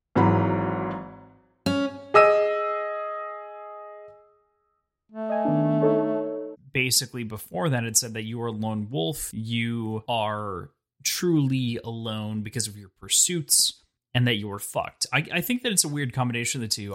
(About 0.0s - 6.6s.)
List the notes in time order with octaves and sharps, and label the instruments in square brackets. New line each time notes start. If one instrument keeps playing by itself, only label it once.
[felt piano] G#1 G#2 E3 F#3 B5
[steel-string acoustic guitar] C#4
[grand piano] G#4 D#5 E6 D#7
[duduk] A3
[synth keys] D#5 G#5
D#3 B3 D4
D#4 A4 C#5